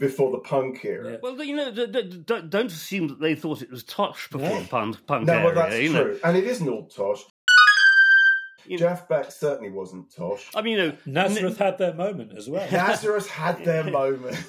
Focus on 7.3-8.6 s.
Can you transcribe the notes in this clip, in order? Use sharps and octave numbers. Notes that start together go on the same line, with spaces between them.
F#6
D#6
G#6
G6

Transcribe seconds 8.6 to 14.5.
You- Jeff Beck certainly wasn't Tosh. I mean, you know, Nazareth had their moment as well. Nazareth had their moment.